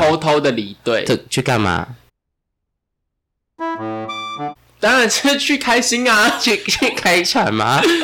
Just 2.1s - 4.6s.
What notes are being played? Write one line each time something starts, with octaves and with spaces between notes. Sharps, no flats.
E4
A2
D6
D3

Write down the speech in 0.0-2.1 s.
偷偷的离队，这去干嘛？